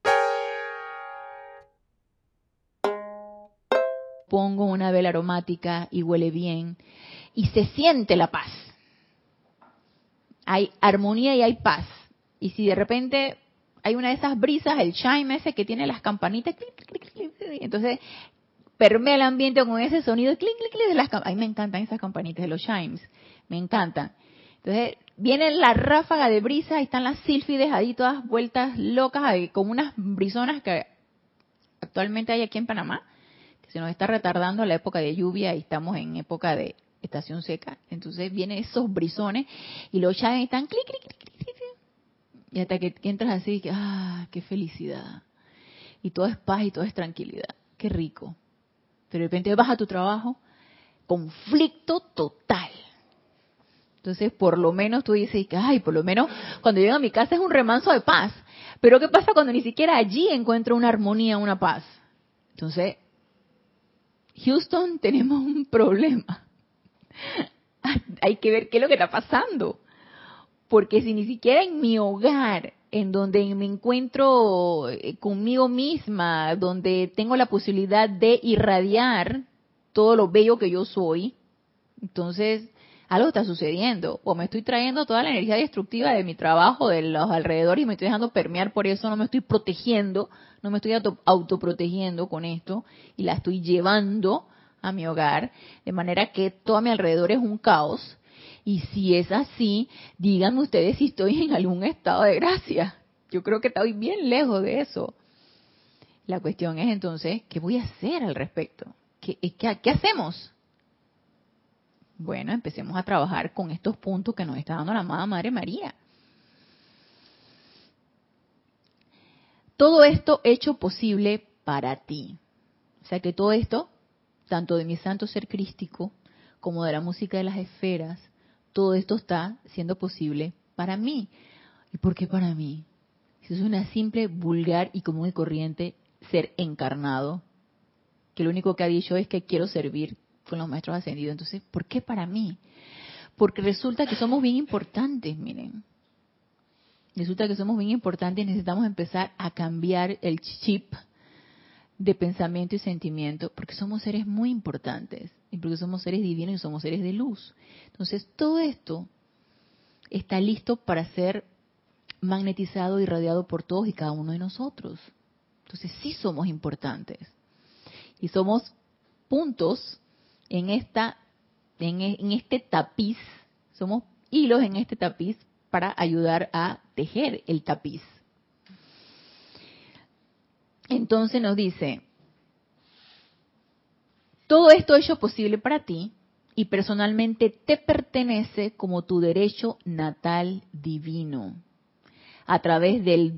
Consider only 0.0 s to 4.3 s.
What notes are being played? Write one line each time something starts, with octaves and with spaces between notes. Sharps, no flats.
G#4 A#4 C#5 G5 G#5
G#3
C5 E5